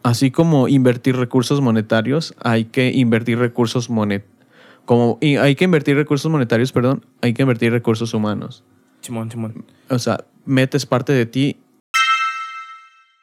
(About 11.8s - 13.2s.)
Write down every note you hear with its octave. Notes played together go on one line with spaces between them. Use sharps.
E6 G6 A#6 C7